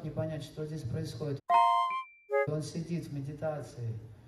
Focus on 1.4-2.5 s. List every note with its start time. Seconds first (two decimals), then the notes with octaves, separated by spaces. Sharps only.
1.50 F5 A#5 C6
1.90 D7
2.30 G#4 C#5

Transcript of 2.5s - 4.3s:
Он сидит в медитации,